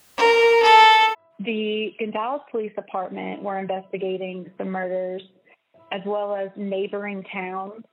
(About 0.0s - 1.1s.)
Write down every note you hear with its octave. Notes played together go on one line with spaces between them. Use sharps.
A#4
A4